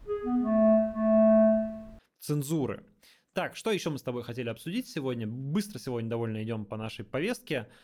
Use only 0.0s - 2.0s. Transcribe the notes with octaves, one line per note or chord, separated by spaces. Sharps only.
G#4
B3
A3
A3